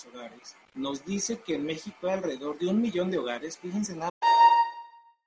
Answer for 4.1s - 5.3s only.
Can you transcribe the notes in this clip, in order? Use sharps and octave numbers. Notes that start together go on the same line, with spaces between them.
A#5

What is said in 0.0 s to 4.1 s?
Hogares, nos dice que en México hay alrededor de un millón de hogares, fíjense nada